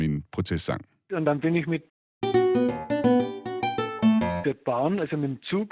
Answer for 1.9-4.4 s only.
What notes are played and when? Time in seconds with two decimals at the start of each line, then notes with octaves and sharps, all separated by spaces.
2.23 G4
2.34 F#4
2.55 B3
2.68 D#2
2.90 D4
3.04 B3
3.20 G4
3.46 F#4
3.63 G5
3.78 A4
4.02 A3
4.21 F2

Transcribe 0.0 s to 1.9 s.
en protestsang. Und dann bin ich mit